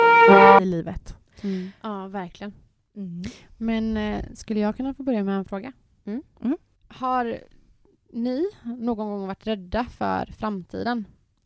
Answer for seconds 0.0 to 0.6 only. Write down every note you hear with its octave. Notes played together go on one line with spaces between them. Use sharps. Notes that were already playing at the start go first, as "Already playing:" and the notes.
Already playing: A#4
G3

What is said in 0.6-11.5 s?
i livet. Mm. Ja, verkligen. Men eh, skulle jag kunna få börja med en fråga? Mm. Mm. Har ni någon gång varit rädda för framtiden?